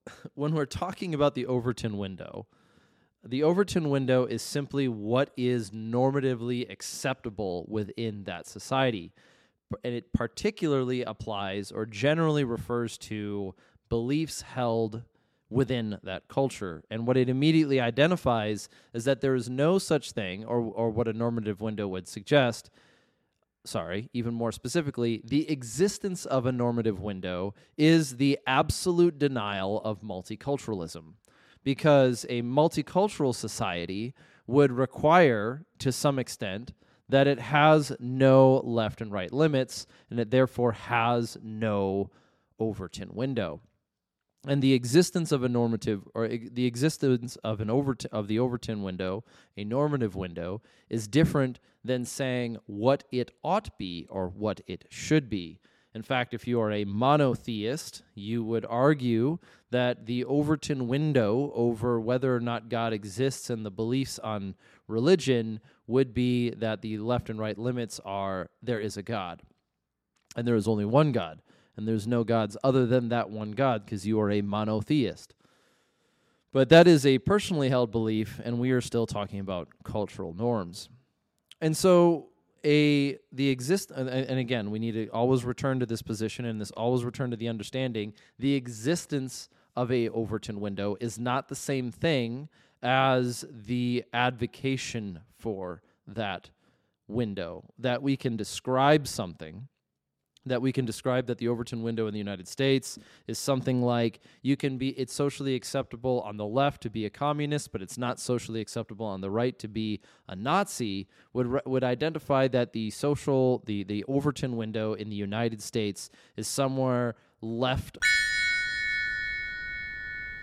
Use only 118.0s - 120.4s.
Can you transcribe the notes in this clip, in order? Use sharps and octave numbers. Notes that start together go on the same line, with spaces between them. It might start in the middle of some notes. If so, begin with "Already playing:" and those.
F#6 A6 A#6 C#7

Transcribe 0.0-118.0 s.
when we're talking about the Overton window, the Overton window is simply what is normatively acceptable within that society. And it particularly applies or generally refers to beliefs held within that culture. And what it immediately identifies is that there is no such thing, or, or what a normative window would suggest, sorry, even more specifically, the existence of a normative window is the absolute denial of multiculturalism. Because a multicultural society would require, to some extent, that it has no left and right limits, and it therefore has no Overton window and the existence of a normative or the existence of an Overton of the Overton window, a normative window, is different than saying what it ought be or what it should be. In fact, if you are a monotheist, you would argue that the Overton window over whether or not God exists and the beliefs on religion would be that the left and right limits are there is a God, and there is only one God, and there's no gods other than that one God because you are a monotheist. But that is a personally held belief, and we are still talking about cultural norms. And so a the exist and, and again we need to always return to this position and this always return to the understanding the existence of a Overton window is not the same thing as the advocation for that window that we can describe something that we can describe that the Overton window in the United States is something like you can be it's socially acceptable on the left to be a communist but it's not socially acceptable on the right to be a Nazi would would identify that the social the the Overton window in the United States is somewhere left